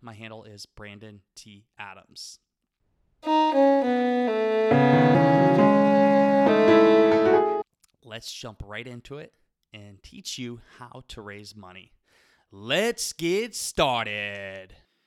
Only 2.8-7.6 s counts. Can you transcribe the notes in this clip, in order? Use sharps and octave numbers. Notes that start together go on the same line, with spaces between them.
D#4
C#4
B3
A3
C#3 B3
D#3
E3 C#4
F#3
G#3 C#4
A3 D#4
E4
A4
F#4
G#4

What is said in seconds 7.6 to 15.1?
Let's jump right into it and teach you how to raise money. Let's get started.